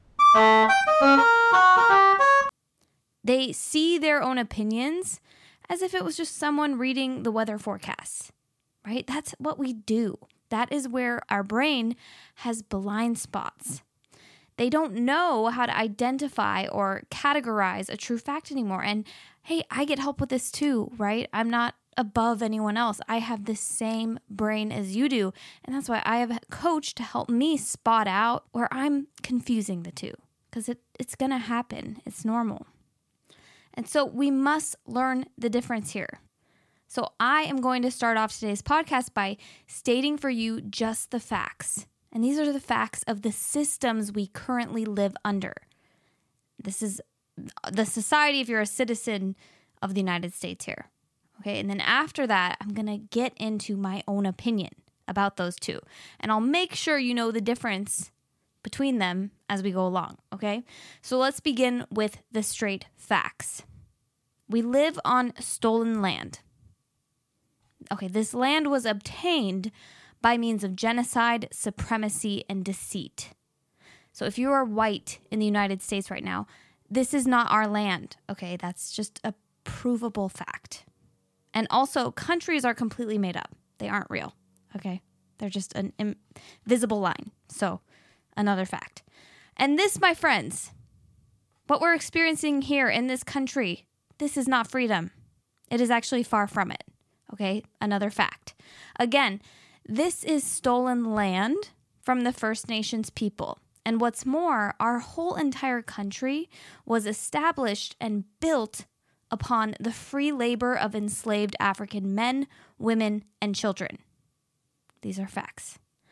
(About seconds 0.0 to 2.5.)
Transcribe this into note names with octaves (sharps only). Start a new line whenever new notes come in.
D6
A3
G5
D#5
C#4
A#4
F#4
A#4
G4
C#5